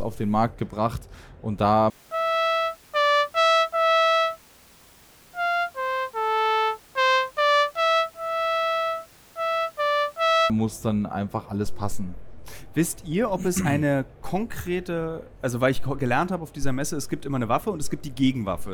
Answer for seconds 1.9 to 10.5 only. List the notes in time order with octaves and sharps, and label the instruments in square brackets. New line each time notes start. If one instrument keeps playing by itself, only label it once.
[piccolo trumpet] E5
D5
E5
E5
F5
C5
A4
C5
D5
E5
E5
E5
D5
E5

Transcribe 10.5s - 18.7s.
muss dann einfach alles passen. Wisst ihr, ob es eine konkrete, also weil ich gelernt habe auf dieser Messe, es gibt immer eine Waffe und es gibt die Gegenwaffe.